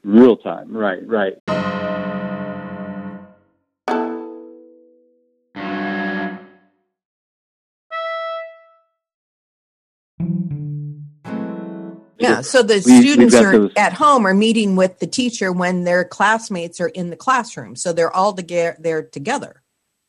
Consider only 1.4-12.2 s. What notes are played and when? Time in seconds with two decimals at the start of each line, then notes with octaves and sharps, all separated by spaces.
1.48 F#1 G2 D#5 C6
3.88 B3 E4 A4
5.56 G2 F#3
7.92 E5
10.20 E3 F#3
10.51 D3
11.24 E3 F#3 G#3 A3 C4 E4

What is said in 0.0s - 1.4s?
Real time, right, right.